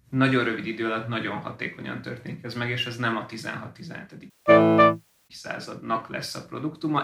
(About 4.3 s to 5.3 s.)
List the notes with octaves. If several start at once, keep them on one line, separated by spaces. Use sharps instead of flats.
A2 E3 D5
D5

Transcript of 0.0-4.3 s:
nagyon rövid idő alatt nagyon hatékonyan történik ez meg, és ez nem a 16-17.